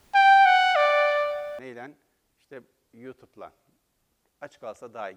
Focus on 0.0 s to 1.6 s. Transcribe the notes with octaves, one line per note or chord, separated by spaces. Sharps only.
G5
F#5
D5